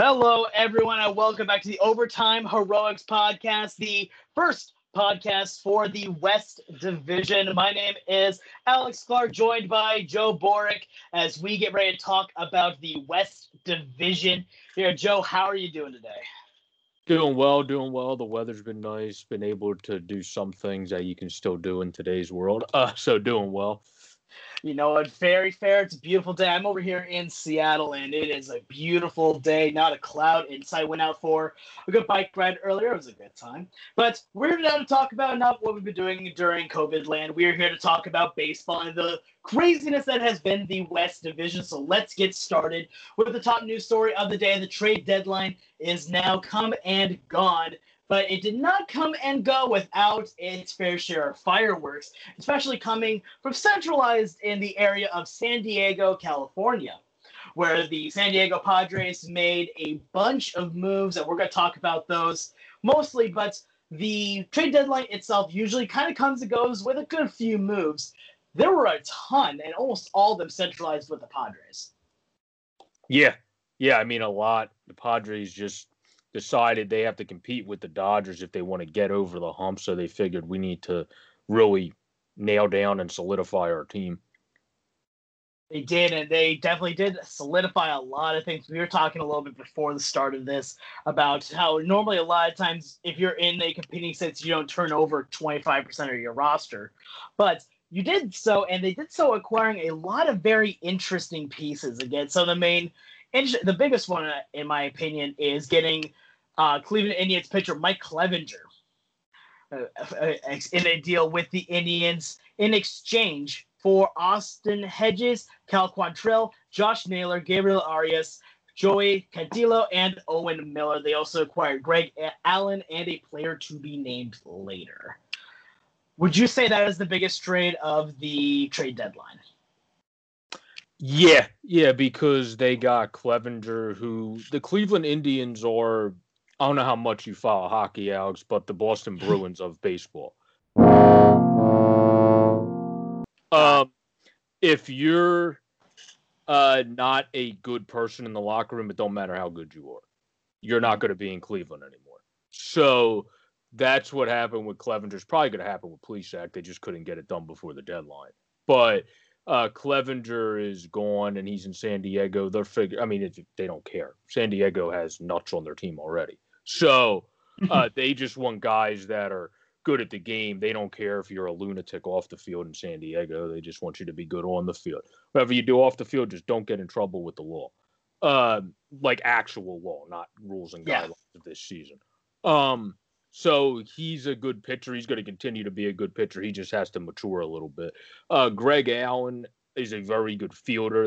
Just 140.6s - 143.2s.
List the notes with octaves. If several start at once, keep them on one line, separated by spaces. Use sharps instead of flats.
G#2 C3 F3 A#3
A2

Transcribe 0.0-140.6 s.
Hello, everyone, and welcome back to the Overtime Heroics podcast, the first podcast for the West Division. My name is Alex Clark, joined by Joe Boric, as we get ready to talk about the West Division. Here, Joe, how are you doing today? Doing well, doing well. The weather's been nice. Been able to do some things that you can still do in today's world. Uh, so doing well. You know what? Very fair. It's a beautiful day. I'm over here in Seattle, and it is a beautiful day. Not a cloud inside. Went out for a good bike ride earlier. It was a good time. But we're here to talk about not what we've been doing during COVID land. We're here to talk about baseball and the craziness that has been the West Division. So let's get started with the top news story of the day. The trade deadline is now come and gone but it did not come and go without its fair share of fireworks, especially coming from centralized in the area of San Diego, California, where the San Diego Padres made a bunch of moves, and we're going to talk about those mostly, but the trade deadline itself usually kind of comes and goes with a good few moves. There were a ton, and almost all of them centralized with the Padres. Yeah. Yeah. I mean, a lot. The Padres just decided they have to compete with the Dodgers if they want to get over the hump. So they figured we need to really nail down and solidify our team. They did, and they definitely did solidify a lot of things. We were talking a little bit before the start of this about how normally a lot of times if you're in a competing sense, you don't turn over 25% of your roster. But you did so, and they did so acquiring a lot of very interesting pieces again. So the main, the biggest one, uh, in my opinion, is getting uh, Cleveland Indians pitcher Mike Clevinger uh, uh, in a deal with the Indians in exchange for Austin Hedges, Cal Quantrill, Josh Naylor, Gabriel Arias, Joey Cantillo, and Owen Miller. They also acquired Greg Allen and a player to be named later. Would you say that is the biggest trade of the trade deadline? Yeah, yeah, because they got Clevinger, who the Cleveland Indians are I don't know how much you follow hockey, Alex, but the Boston Bruins of baseball.